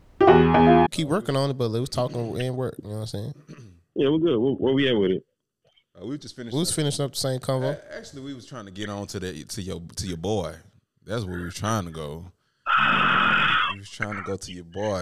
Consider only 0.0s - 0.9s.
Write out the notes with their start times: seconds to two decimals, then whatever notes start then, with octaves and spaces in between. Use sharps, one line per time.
0.21 G4
0.27 E2 F#4
0.54 E2
0.67 F4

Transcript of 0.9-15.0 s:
keep working on it, but it was talking and work. You know what I'm saying? Yeah, we're good. Where, where we at with it? Uh, we just finished. We was finishing up the same convo. A- Actually, we was trying to get on to that to your to your boy. That's where we was trying to go. We was trying to go to your boy.